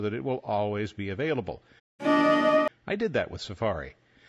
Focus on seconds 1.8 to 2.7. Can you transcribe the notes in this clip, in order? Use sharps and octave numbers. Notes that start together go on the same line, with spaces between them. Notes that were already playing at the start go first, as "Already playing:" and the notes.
D4 D#5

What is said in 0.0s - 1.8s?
that it will always be available.